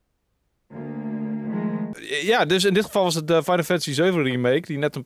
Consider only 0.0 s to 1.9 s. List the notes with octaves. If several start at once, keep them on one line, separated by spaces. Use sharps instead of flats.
D2 A#3
D#3 F3 G#3 A3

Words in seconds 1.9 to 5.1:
ja, dus in dit geval was het de Final Fantasy 7 remake, die net een